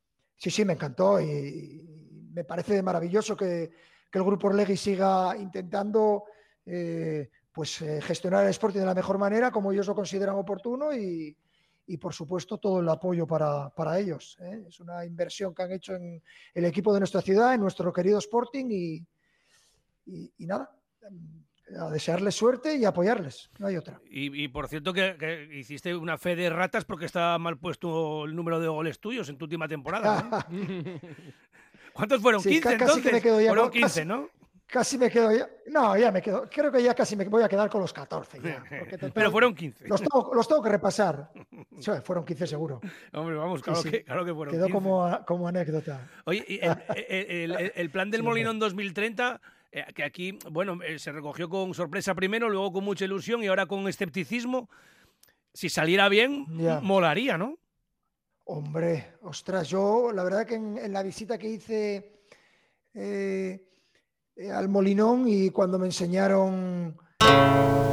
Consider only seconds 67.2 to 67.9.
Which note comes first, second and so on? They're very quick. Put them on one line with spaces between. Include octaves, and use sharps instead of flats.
A3 A2 C#3